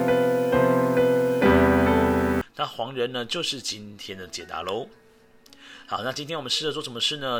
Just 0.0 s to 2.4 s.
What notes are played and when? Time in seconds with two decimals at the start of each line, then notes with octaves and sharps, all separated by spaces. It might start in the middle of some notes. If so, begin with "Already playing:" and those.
Already playing: C3 F3 B3 F4
0.08 B4
0.52 C3 F3 B3 C5
0.97 B4
1.41 E2 C3 G3 B3 B4
1.86 A4